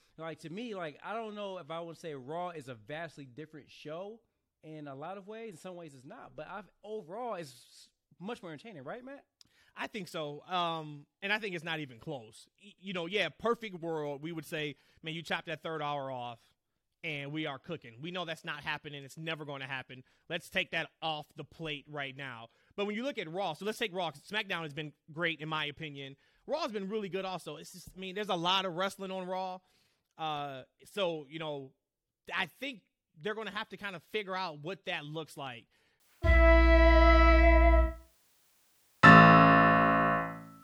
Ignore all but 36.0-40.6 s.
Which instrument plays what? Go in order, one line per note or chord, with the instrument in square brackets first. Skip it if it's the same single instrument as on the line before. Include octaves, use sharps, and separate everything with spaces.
[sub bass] A#1 [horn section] E4 [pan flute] E5
[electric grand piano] A1 E6 A6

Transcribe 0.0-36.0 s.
Like to me, like I don't know if I would say Raw is a vastly different show in a lot of ways. In some ways, it's not, but I've, overall, it's much more entertaining, right, Matt? I think so. Um, and I think it's not even close. You know, yeah, perfect world, we would say, man, you chop that third hour off and we are cooking. We know that's not happening. It's never going to happen. Let's take that off the plate right now. But when you look at Raw, so let's take Raw. SmackDown has been great in my opinion. Raw has been really good also. It's just, I mean, there's a lot of wrestling on Raw. Uh, so you know, I think they're going to have to kind of figure out what that looks like.